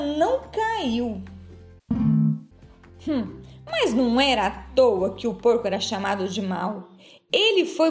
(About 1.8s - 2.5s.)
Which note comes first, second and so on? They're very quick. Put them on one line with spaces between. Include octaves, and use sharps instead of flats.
A#3 C4 A3 D#3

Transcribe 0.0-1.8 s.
não caiu.